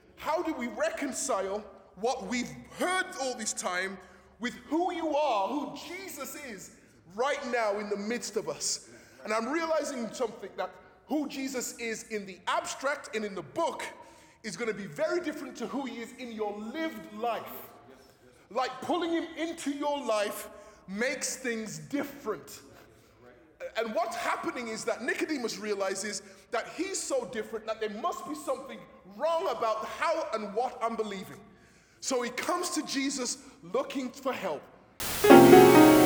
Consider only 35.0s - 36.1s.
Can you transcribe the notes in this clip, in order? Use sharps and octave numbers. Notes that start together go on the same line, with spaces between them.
G#4
C3 F3 A#3 C#4 F4 G4
F#4 G#4
D#4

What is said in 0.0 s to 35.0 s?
How do we reconcile what we've heard all this time with who you are, who Jesus is, right now in the midst of us? And I'm realizing something that who Jesus is in the abstract and in the book is going to be very different to who he is in your lived life. Like pulling him into your life makes things different. And what's happening is that Nicodemus realizes that he's so different that there must be something wrong about how and what I'm believing. So he comes to Jesus looking for help.